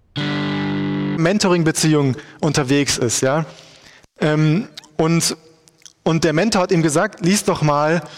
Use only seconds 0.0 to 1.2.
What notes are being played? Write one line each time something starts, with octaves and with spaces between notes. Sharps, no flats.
D3 G3